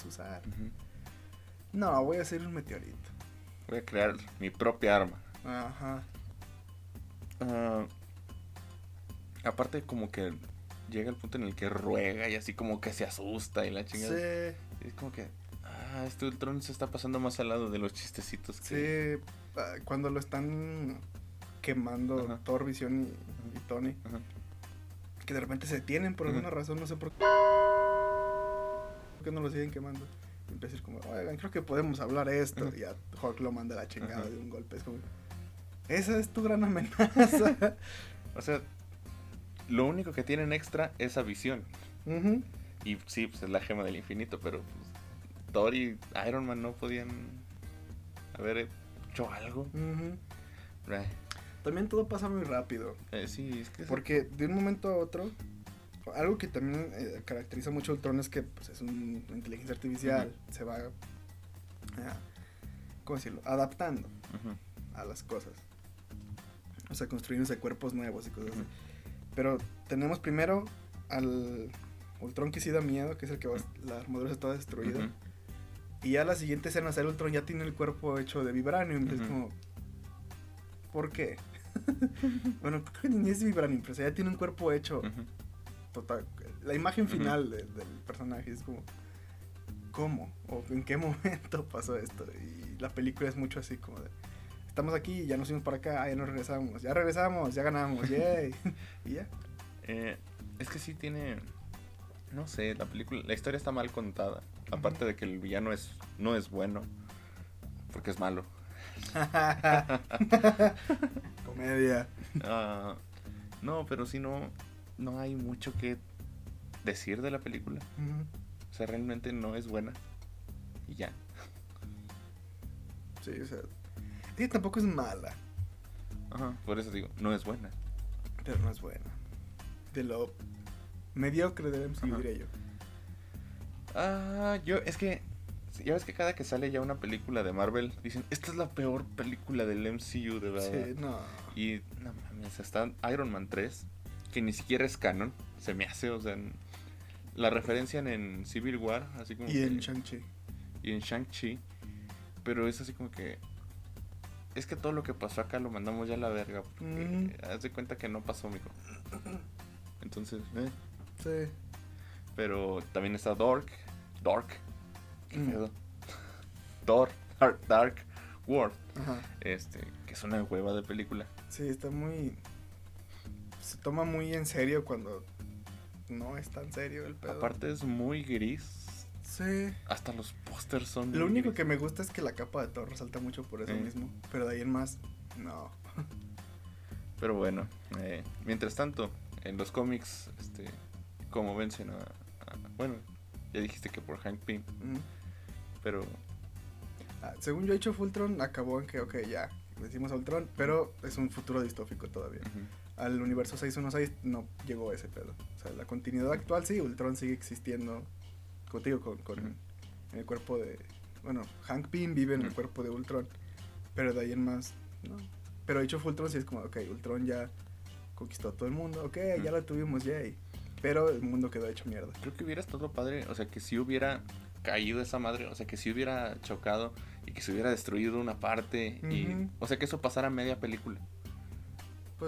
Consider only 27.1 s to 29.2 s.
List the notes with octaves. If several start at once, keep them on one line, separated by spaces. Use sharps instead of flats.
G4 D#5 B5 C6 F#6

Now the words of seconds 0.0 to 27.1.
usar. No, voy a hacer un meteorito. Voy a crear mi propia arma. Ajá. Ah, aparte como que llega el punto en el que ruega y así como que se asusta y la chingada. Sí, Es como que, ah, este Ultron se está pasando más al lado de los chistecitos que... sí. ah, Cuando lo están quemando Ajá. Thor, Visión y, y Tony, Ajá. que de repente se detienen por alguna razón, no sé por